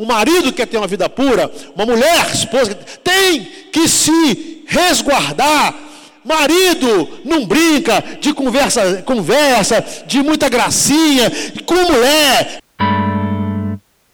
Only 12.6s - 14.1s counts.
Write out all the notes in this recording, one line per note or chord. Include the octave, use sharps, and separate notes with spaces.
G2 G#3 A3 D4 B5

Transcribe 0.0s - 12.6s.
marido que quer ter uma vida pura, uma mulher, esposa, tem que se resguardar. Marido não brinca de conversa, conversa, de muita gracinha, com mulher